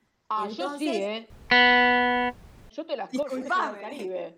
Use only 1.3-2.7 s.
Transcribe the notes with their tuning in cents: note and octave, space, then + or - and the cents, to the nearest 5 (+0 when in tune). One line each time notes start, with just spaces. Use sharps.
B3 -5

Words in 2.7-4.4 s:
Yo te las el disculpame. Caribe.